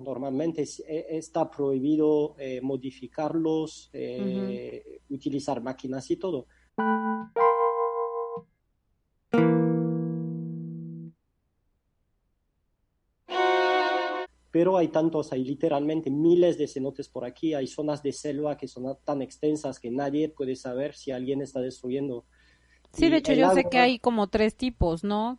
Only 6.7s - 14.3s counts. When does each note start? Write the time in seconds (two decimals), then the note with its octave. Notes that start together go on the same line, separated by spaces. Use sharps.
6.78 A3 G5 B5 F#6
7.36 A#4 F5 G5 B5 C6
9.34 E3 A#3
13.31 D#4 F4 F#4 C5